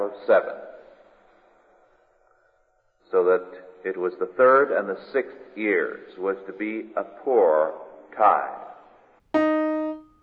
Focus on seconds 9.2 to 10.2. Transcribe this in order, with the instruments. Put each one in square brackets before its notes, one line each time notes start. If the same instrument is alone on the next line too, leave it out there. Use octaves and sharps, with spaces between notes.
[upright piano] D#4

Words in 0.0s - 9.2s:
of seven. So that it was the third and the sixth years was to be a poor tithe,